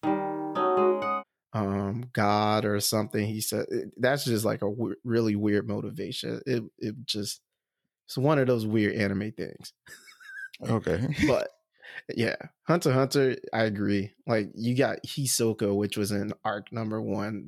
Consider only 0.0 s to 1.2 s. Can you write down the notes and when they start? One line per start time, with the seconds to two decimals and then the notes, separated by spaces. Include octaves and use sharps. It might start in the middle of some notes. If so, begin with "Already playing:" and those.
0.03 D#3 G3
0.55 A3 C#4 D#4 F#4
0.77 G#3
1.02 F#5 D#6